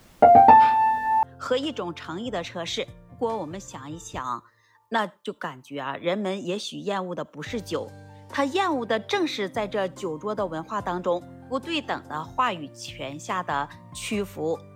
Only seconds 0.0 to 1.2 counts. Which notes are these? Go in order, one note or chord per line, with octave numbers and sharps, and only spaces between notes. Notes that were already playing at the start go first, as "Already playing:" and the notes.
F5
G5
A5